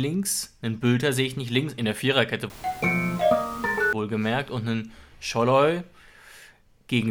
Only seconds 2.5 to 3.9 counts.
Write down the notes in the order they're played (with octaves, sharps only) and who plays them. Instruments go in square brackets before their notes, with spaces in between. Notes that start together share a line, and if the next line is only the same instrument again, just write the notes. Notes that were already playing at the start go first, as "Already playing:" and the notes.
[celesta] F#5
[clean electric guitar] B1 F3 A3 [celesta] C#7 D7
[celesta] D5 D#5 F5
[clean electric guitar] A#3 [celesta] D#6
[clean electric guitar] G#3 A#4 [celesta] A6
[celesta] G#4 F#6 [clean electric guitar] A4 A5